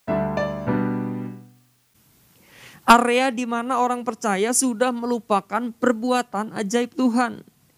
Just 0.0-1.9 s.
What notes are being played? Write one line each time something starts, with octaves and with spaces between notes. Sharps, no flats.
D2 D3 G3 D4 E5
D5
B2 G3 B3 D4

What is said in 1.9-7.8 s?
Area di mana orang percaya sudah melupakan perbuatan ajaib Tuhan.